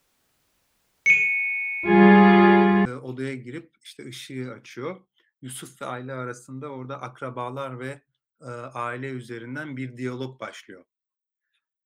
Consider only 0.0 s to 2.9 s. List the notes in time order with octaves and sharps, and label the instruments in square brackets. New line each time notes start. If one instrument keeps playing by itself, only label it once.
[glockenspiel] C#7 D#7
[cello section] G3 F4 G#4